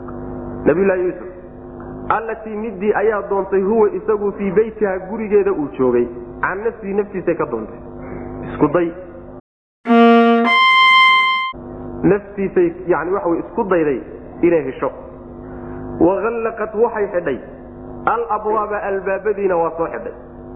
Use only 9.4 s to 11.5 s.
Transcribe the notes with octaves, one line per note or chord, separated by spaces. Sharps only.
A#3
C6